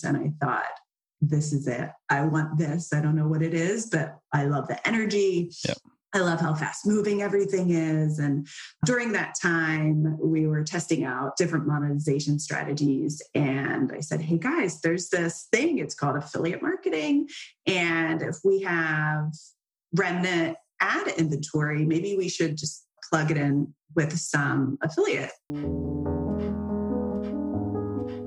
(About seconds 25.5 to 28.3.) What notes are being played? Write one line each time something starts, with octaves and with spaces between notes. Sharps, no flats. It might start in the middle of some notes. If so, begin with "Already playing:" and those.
Already playing: D3
E2
D3
E2
G#3
G#3
G#3
B3
G#3
D4
G#2
G#4
B3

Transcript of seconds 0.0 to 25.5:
And I thought, this is it. I want this. I don't know what it is, but I love the energy. Yep. I love how fast moving everything is. And during that time, we were testing out different monetization strategies. And I said, Hey guys, there's this thing. It's called affiliate marketing. And if we have remnant ad inventory, maybe we should just plug it in with some affiliate